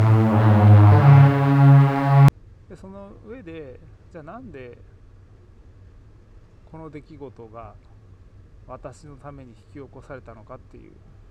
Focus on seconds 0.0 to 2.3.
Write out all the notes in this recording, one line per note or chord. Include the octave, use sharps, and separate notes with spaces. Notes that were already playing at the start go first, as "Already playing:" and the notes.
Already playing: A2
G#2
A2
G#2
D3
C#3